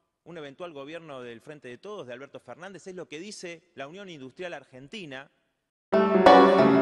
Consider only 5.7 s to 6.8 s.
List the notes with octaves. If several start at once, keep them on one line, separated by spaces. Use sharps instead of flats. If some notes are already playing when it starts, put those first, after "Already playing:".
G3 A3
F#3
C#4 F#4 B4 D5
G3
C#3 A3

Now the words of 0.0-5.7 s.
un eventual gobierno del Frente de Todos, de Alberto Fernández, es lo que dice la Unión Industrial Argentina.